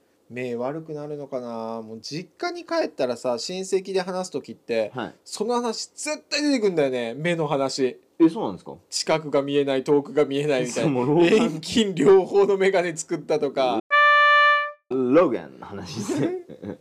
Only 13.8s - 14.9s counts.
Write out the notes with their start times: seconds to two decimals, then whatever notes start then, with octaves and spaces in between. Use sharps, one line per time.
13.92 D5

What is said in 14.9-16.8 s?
ローガンの話。ですね